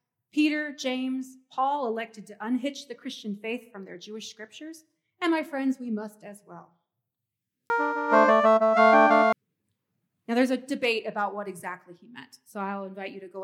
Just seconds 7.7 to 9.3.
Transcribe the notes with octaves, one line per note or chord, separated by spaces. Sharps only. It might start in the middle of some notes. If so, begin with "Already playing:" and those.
Already playing: A#4
D4
D4
A3 C5
A3 D5
A3 E5
A3 E5
A3 F5
D4 G5
A3 F5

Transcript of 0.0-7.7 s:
Peter, James, Paul elected to unhitch the Christian faith from their Jewish scriptures, and my friends, we must as well.